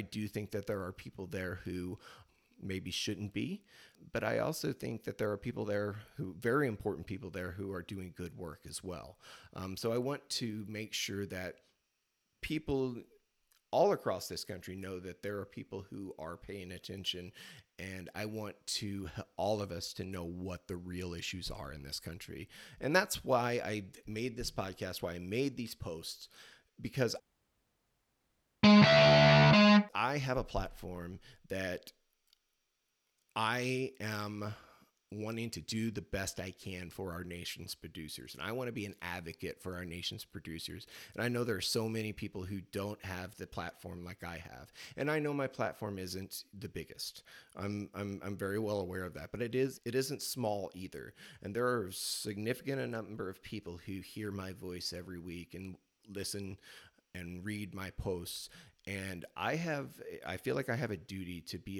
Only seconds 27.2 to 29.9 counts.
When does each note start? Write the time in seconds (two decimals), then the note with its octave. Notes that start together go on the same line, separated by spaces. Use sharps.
28.64 G#3
28.82 D2 E5
29.53 G#3